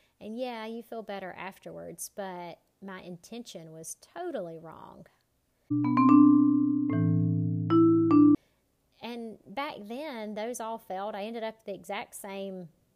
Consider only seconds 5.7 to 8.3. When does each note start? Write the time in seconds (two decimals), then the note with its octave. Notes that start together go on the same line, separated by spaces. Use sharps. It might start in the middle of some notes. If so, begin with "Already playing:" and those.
Already playing: B2 D4
5.84 B3
5.97 C4
6.09 D4
6.90 A2 E3
7.70 E4
8.11 D4